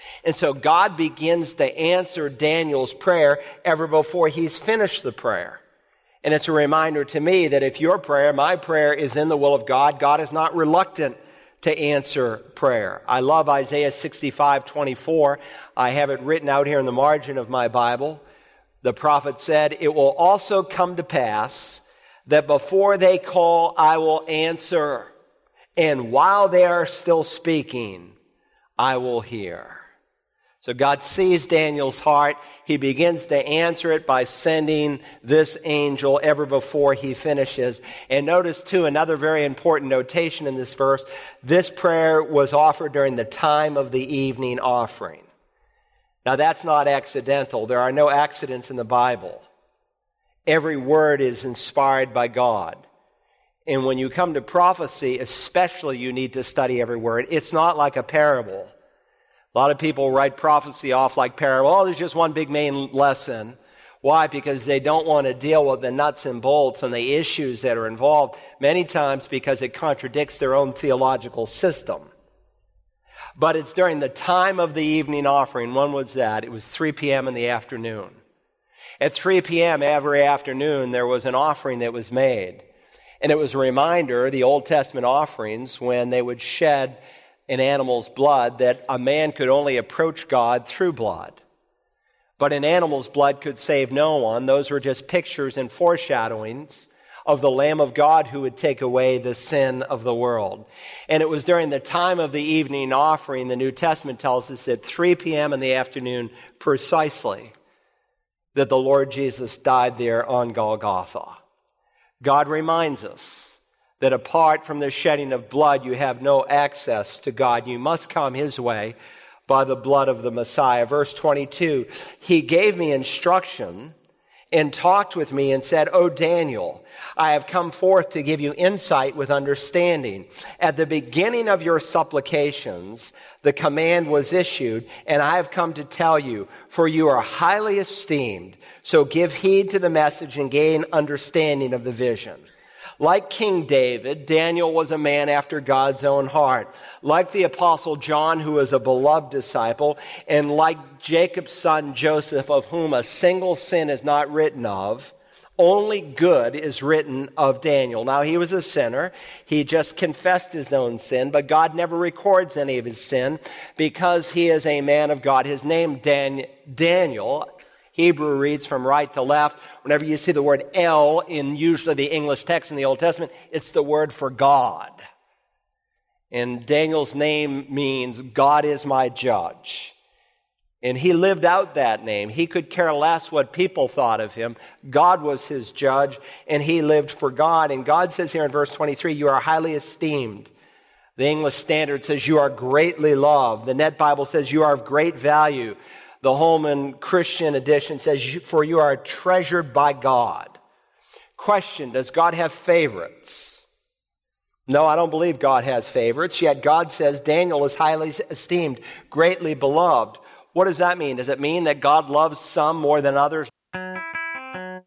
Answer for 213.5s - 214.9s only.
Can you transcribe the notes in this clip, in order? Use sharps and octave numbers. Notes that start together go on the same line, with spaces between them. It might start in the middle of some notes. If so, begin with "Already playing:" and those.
F#3
E4
E4
C4
F#3